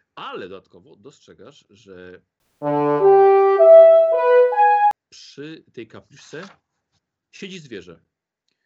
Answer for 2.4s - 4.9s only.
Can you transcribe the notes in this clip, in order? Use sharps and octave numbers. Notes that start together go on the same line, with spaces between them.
D3
G4
E5
B4
G#5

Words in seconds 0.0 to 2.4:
ale dodatkowo dostrzegasz, że